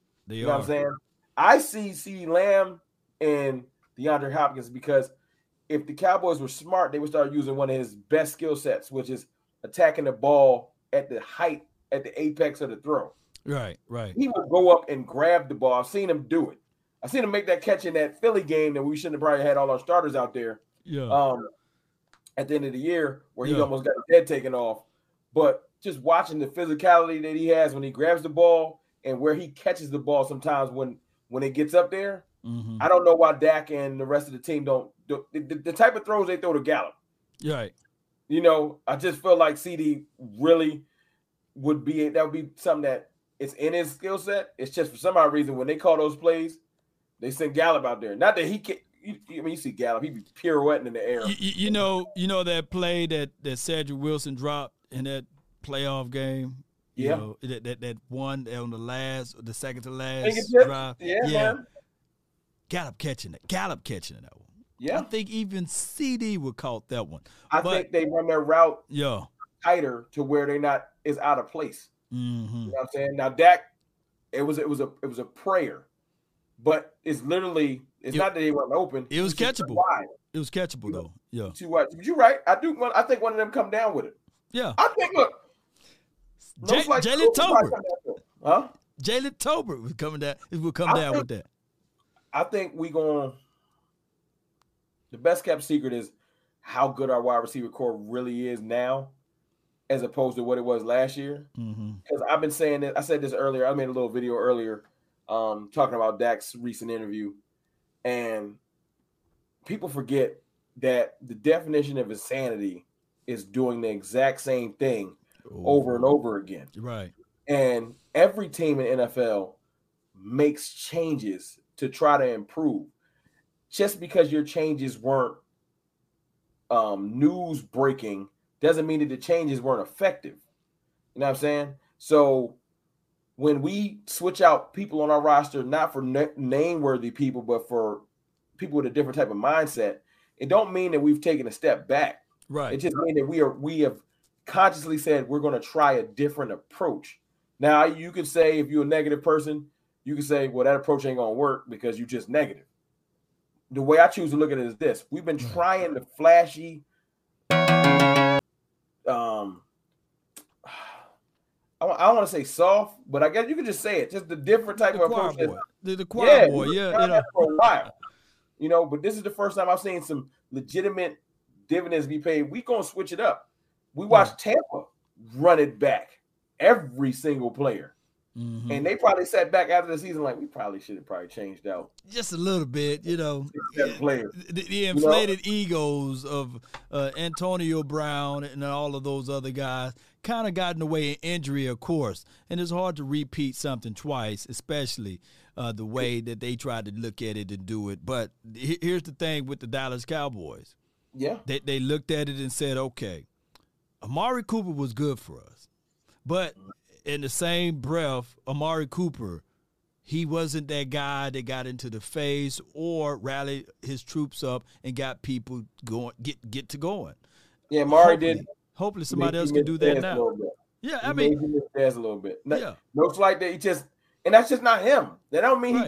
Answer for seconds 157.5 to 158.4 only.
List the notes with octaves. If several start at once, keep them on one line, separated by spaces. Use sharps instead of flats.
E2 C#5
E2
C#3
C#3
C#3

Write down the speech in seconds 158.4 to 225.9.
um, I don't want to say soft, but I guess you could just say it. Just the different type the of approach. Boy. The, the choir yeah, boy, yeah, you know. for a while. You know, but this is the first time I've seen some legitimate dividends be paid. We gonna switch it up. We watched Tampa run it back every single player. Mm-hmm. And they probably sat back after the season like we probably should have probably changed out just a little bit, you know. The, the, inflated you know? egos of uh, Antonio Brown and all of those other guys kind of got in the way of injury, of course. And it's hard to repeat something twice, especially uh, the way that they tried to look at it and do it. But here's the thing with the Dallas Cowboys. Yeah. They, they looked at it and said, okay, Amari Cooper was good for us. But in the same breath, Amari Cooper, he wasn't that guy that got into the face or rallied his troops up and got people going get get to going. Yeah, Amari did. Hopefully, somebody else can do that now. Yeah, I he mean, a little bit. No, yeah, no like that. He just, and that's just not him. That don't mean right.